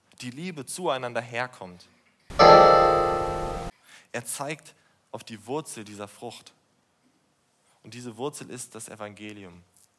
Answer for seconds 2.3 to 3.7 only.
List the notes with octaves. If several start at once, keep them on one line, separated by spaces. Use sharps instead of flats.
D#3 F3 G#4 A4 D5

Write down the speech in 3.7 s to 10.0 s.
Er zeigt auf die Wurzel dieser Frucht. Und diese Wurzel ist das Evangelium.